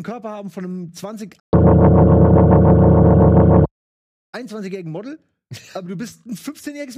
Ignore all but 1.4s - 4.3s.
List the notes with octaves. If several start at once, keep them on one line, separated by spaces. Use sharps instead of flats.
E2 A2 D3 D#3 F3 F#3